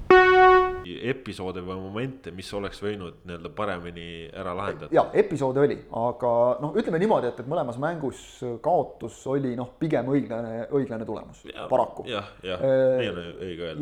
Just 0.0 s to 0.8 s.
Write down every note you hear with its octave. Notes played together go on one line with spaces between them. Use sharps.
F#4